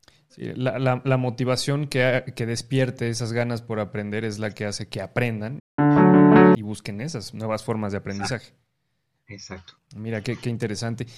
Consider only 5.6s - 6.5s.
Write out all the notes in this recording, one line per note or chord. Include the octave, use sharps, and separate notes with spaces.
D3
F#3 A3
D3
F#3 A3